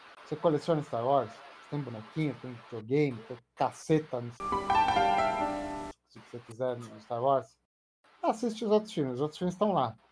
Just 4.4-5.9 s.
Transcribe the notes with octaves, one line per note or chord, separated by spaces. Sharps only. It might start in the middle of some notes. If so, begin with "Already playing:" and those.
Already playing: G3 D6
G3 B5
G5
A5
G5
G3 F5
E5
D4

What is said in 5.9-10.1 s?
se você quiser, no Star Wars? Assiste os outros filmes, os outros filmes estão lá.